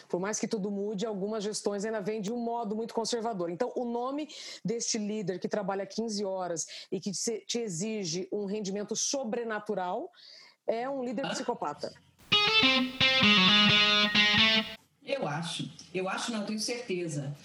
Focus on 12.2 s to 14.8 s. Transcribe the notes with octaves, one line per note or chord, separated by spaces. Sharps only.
G#4
A4
C4
C4
G#3
F#3
G#3
G#3
G#3
A3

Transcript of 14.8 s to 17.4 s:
Eu acho, eu acho, não, tenho certeza.